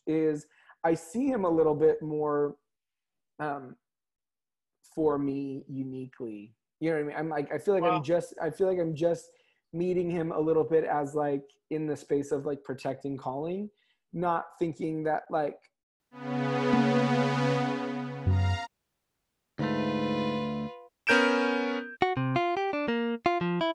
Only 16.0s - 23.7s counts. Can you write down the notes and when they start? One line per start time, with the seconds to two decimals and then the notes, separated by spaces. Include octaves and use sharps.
16.11 C#3 B3
16.73 A#3
18.26 F#2 F5 A#5
19.59 D2 G#2 A3 F4 B4
21.07 B3 C#4 A#4 G6 D7 E7
22.02 F#4
22.17 C3
22.36 F4
22.57 G4
22.73 D4
22.88 A#3
23.26 F4
23.41 F3
23.61 E4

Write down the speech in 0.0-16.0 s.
Is I see him a little bit more um, for me uniquely. You know what I mean? I'm like I feel like wow. I'm just I feel like I'm just meeting him a little bit as like in the space of like protecting calling, not thinking that like